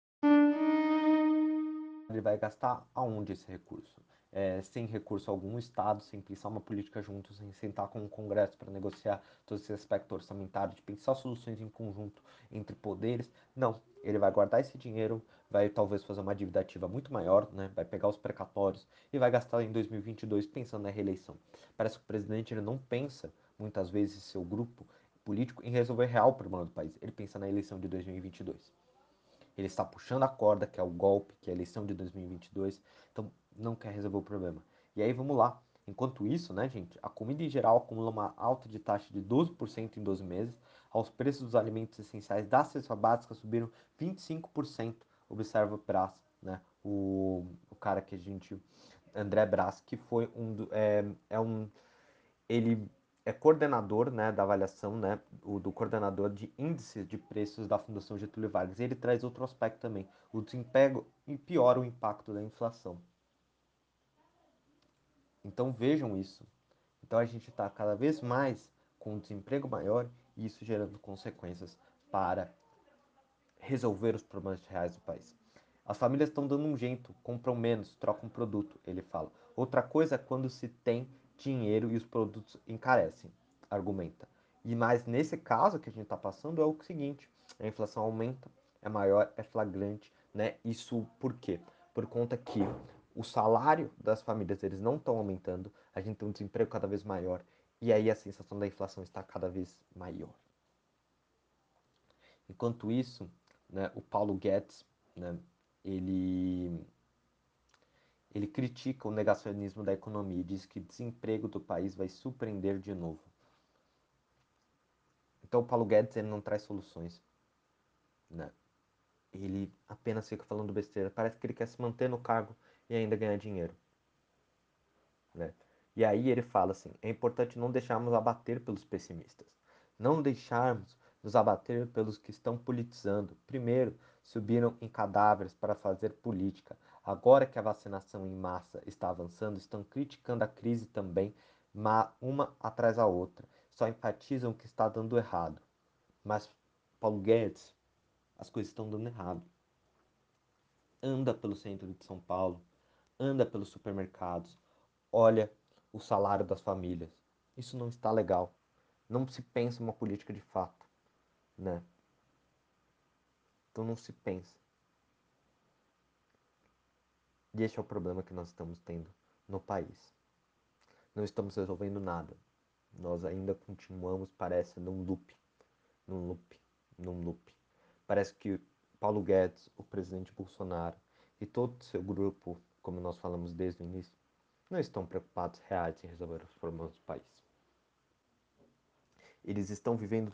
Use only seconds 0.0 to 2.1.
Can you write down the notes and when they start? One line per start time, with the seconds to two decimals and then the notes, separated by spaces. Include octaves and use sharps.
0.23 D4
0.57 D#4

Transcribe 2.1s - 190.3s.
ele vai gastar aonde esse recurso? É, sem recurso algum, Estado, sem pensar uma política junto, sem sentar com o Congresso para negociar todo esse aspecto orçamentário, de pensar soluções em conjunto entre poderes. Não, ele vai guardar esse dinheiro, vai talvez fazer uma dívida ativa muito maior, né? vai pegar os precatórios e vai gastar em 2022 pensando na reeleição. Parece que o presidente ele não pensa, muitas vezes, seu grupo político em resolver real o problema do país. Ele pensa na eleição de 2022. Ele está puxando a corda, que é o golpe, que é a eleição de 2022. Então, não quer resolver o problema. E aí, vamos lá. Enquanto isso, né, gente, a comida em geral acumula uma alta de taxa de 12% em 12 meses. Aos preços dos alimentos essenciais da cesta básica subiram 25%. Observa Brás, né, o, o cara que a gente... André Brás, que foi um... É, é um ele é coordenador né, da avaliação, né, o, do coordenador de índices de preços da Fundação Getúlio Vargas. Ele traz outro aspecto também, o desemprego e piora o impacto da inflação. Então vejam isso. Então a gente está cada vez mais com um desemprego maior e isso gerando consequências para resolver os problemas reais do país. As famílias estão dando um jeito, compram menos, trocam produto, ele fala. Outra coisa é quando se tem dinheiro e os produtos encarecem, argumenta. E mais nesse caso que a gente está passando é o seguinte: a inflação aumenta, é maior, é flagrante, né? Isso por quê? Por conta que o salário das famílias eles não estão aumentando, a gente tem um desemprego cada vez maior e aí a sensação da inflação está cada vez maior. Enquanto isso, né, o Paulo Guedes, né, ele ele critica o negacionismo da economia e diz que o desemprego do país vai surpreender de novo. Então, o Paulo Guedes ele não traz soluções. Né? Ele apenas fica falando besteira. Parece que ele quer se manter no cargo e ainda ganhar dinheiro. Né? E aí ele fala assim: é importante não deixarmos abater pelos pessimistas. Não deixarmos nos abater pelos que estão politizando. Primeiro, subiram em cadáveres para fazer política. Agora que a vacinação em massa está avançando, estão criticando a crise também, uma atrás da outra. Só enfatizam que está dando errado. Mas, Paulo Guedes, as coisas estão dando errado. Anda pelo centro de São Paulo, anda pelos supermercados, olha o salário das famílias. Isso não está legal. Não se pensa uma política de fato, né? Então não se pensa. E esse é o problema que nós estamos tendo no país. Não estamos resolvendo nada. Nós ainda continuamos, parece, num loop. Num loop. Num loop. Parece que Paulo Guedes, o presidente Bolsonaro e todo o seu grupo, como nós falamos desde o início, não estão preocupados reais em resolver os problemas do país. Eles estão vivendo